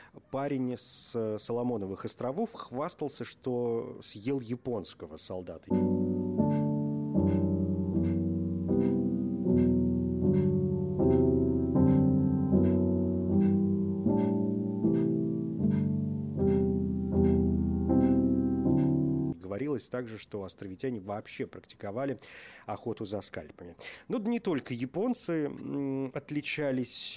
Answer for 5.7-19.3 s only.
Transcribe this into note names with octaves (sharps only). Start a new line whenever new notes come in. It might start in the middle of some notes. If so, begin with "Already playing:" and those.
Already playing: G2 F#3 B3 D4
D3 A3 D4
F#2 E3 G3 D4
F#2 E3 B3
C3 G3 B3 E4
E2 B2 F#3
G2 D3 F#3
E2 C3 F#3 C4 E4
F#2 D3 G3 C4
F#2 F#3 B3 E4
G2 E3 G3
A2 G3 D4
C3 E3 A3
G2 D3 A3
E2 C3 G3
E2 C3 G3
B2 G3 C4 E4
D3 F#3 C4 E4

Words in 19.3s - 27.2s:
И говорилось также, что островитяне вообще практиковали охоту за скальпами. Но не только японцы отличались.